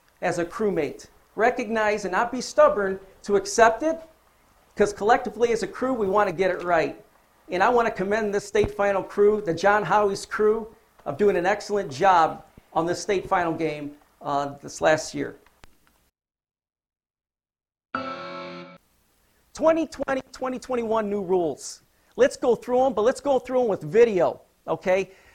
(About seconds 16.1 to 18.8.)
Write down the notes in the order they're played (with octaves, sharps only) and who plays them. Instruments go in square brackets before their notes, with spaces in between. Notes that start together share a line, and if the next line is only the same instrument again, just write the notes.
[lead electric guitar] F3 E5 [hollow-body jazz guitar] C4 [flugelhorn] C#5 [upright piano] E6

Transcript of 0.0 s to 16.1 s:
as a crewmate. Recognize and not be stubborn to accept it because collectively as a crew, we want to get it right. And I want to commend this state final crew, the John Howie's crew, of doing an excellent job on this state final game uh, this last year.